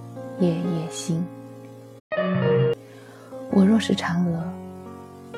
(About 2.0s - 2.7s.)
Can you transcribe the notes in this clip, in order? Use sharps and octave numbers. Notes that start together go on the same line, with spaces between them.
D#5
F#3 D5
C3
A#4
C3